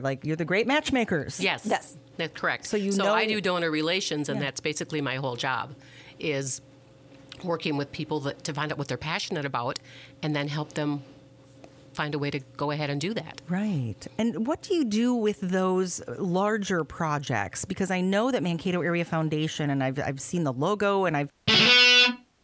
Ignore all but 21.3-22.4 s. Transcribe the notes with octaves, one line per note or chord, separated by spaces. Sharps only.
A3
F#4
A3
B3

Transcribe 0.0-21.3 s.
Like you're the great matchmakers. Yes. Yes. That's correct. So you so know- I do donor relations, and Yeah. that's basically my whole job, is working with people that, to find out what they're passionate about, and then help them find a way to go ahead and do that. Right. And what do you do with those larger projects? Because I know that Mankato Area Foundation, and I've, I've seen the logo and I've